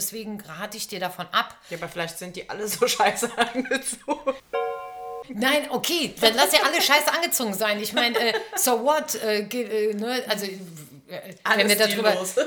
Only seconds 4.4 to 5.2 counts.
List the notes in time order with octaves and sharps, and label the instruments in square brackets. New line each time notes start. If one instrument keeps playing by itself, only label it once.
[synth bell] A#4 C#5 F#5 C6